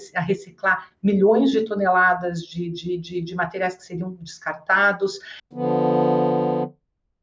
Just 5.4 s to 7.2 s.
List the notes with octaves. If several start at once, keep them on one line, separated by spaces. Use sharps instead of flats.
D3 F3 B3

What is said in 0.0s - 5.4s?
reciclar milhões de toneladas de, de, de, de materiais que seriam descartados.